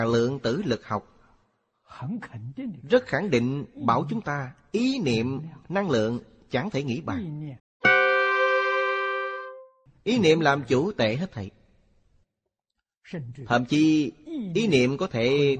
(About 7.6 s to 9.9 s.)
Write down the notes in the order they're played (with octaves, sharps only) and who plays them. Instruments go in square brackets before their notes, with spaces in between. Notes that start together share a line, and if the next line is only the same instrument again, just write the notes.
[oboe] G4 [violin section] C5 [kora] F#5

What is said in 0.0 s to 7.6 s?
lượng tử lực học Rất khẳng định bảo chúng ta Ý niệm, năng lượng chẳng thể nghĩ bàn.